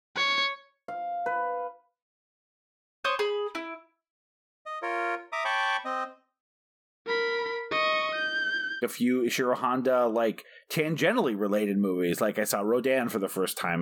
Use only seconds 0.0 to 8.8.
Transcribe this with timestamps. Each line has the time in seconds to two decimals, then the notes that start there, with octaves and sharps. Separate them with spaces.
0.17 C#5
0.88 F5
1.26 B4
3.04 C5 C#5 C6 D#6
3.19 G#4 B5
3.55 E4
4.66 D#5
4.82 F4 A#4 C#5
5.32 E5 A#5 D6 D#6
5.45 C#5 G5 A5 B5 C#6 D6
5.85 C4 D#5
7.07 A#4 B5
7.71 D#5 C#6
8.15 G6